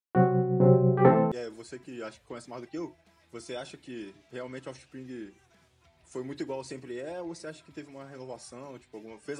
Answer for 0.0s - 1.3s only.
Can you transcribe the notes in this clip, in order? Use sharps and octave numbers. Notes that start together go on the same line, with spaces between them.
C3 F#3 C4 F#4
C3 F#3 C4
G4
E3 A3 C4 A4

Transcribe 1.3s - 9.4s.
É, você que acha que conhece mais do que eu, você acha que realmente Offspring foi muito igual sempre é, ou você acha que teve uma renovação, tipo, alguma, fez